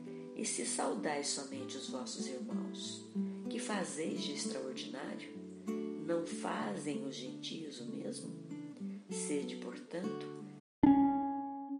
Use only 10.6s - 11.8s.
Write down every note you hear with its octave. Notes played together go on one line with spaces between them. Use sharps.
C#4 D4